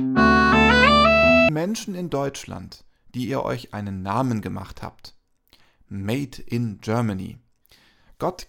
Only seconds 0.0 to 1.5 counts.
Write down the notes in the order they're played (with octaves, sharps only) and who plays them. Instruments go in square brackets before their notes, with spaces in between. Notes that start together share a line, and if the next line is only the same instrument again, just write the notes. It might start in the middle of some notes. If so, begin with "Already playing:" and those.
Already playing: [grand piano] C3
[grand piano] D2 [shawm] F#4
[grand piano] D2 [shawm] A4
[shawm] B4
[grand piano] D2 [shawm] D5
[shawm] E5
[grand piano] E2